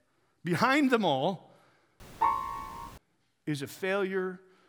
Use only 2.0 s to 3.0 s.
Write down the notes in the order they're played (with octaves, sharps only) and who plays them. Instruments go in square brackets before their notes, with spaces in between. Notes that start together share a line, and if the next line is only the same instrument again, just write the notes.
[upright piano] A5 A#5 C6 C#6